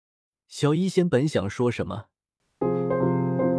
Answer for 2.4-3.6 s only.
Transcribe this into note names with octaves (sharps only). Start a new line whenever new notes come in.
C3 F3 C4 G#4
C5
C3 F3 C4
C3 F3 C4 C5